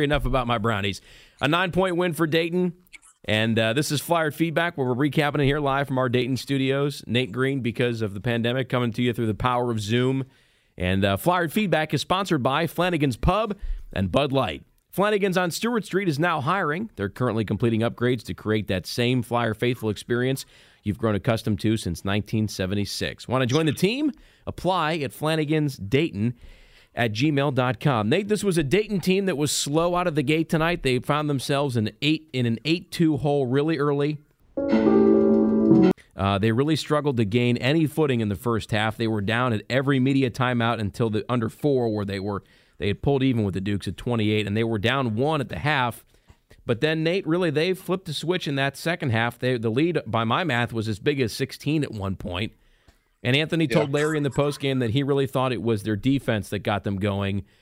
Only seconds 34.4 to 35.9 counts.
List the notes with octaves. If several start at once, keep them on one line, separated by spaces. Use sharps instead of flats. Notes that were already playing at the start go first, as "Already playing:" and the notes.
C#4
A3
G4
E4
C#4
A3
G4
E4
F#3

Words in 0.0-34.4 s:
Enough about my Brownies. A nine point win for Dayton. And uh, this is Flyer Feedback, where we're recapping it here live from our Dayton studios. Nate Green, because of the pandemic, coming to you through the power of Zoom. And uh, Flyer Feedback is sponsored by Flanagan's Pub and Bud Light. Flanagan's on Stewart Street is now hiring. They're currently completing upgrades to create that same Flyer Faithful experience you've grown accustomed to since 1976. Want to join the team? Apply at Flanagan's Dayton at gmail.com. Nate, this was a Dayton team that was slow out of the gate tonight. They found themselves in, eight, in an 8 2 hole really early.